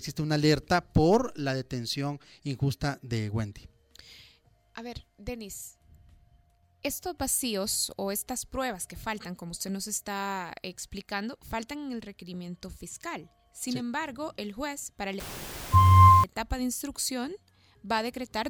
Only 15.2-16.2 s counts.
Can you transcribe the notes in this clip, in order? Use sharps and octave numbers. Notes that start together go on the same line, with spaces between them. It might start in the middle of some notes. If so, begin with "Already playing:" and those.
F#2 C6